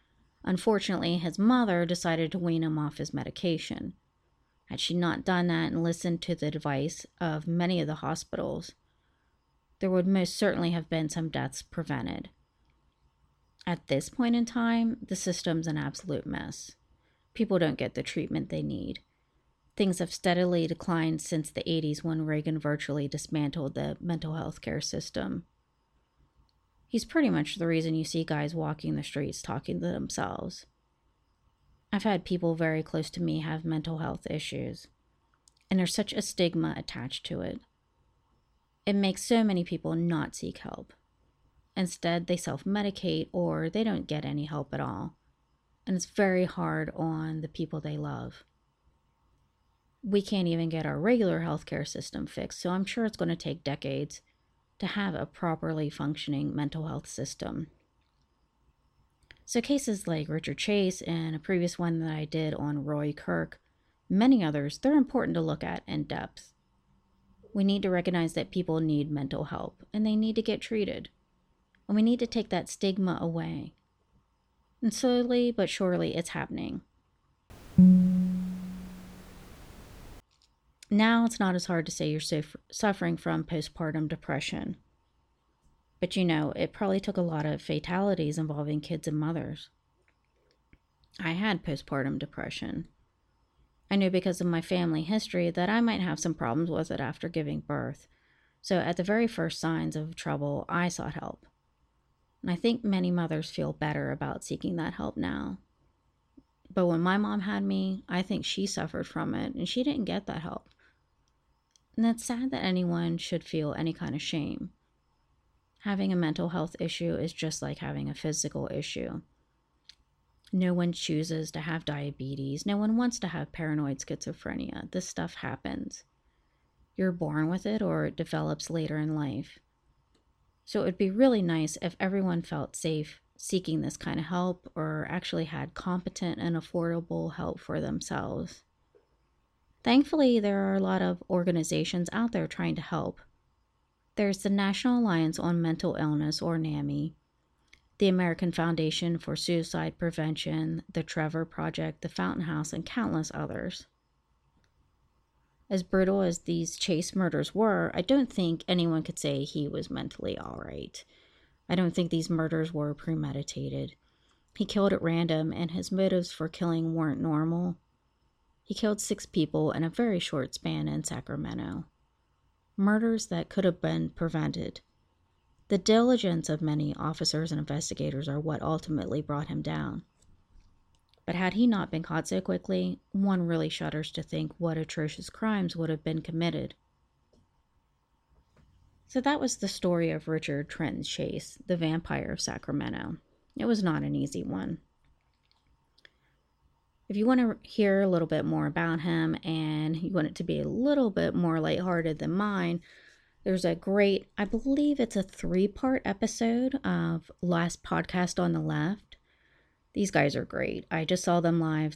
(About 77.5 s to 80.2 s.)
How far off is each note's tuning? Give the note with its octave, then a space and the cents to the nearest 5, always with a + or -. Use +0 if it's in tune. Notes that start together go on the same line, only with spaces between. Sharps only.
F#3 -15